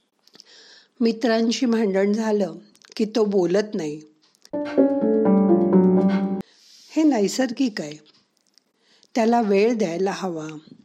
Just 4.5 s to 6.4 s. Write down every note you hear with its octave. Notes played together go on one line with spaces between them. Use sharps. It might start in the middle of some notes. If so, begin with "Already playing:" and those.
D4
C#4
A3
G3
F3
F#3
G3